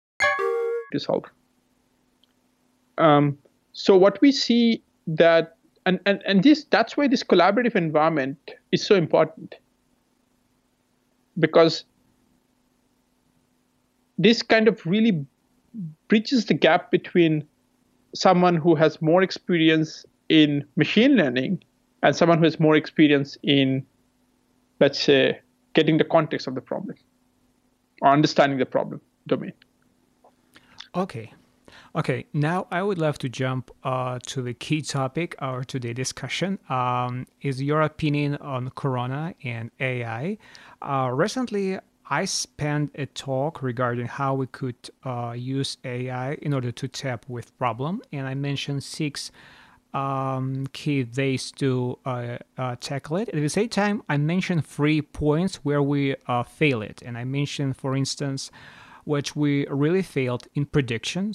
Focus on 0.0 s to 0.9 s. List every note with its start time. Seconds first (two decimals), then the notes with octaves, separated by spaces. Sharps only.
0.20 D5 G5 C#6 G#6 C7 C#7
0.39 G4 A#4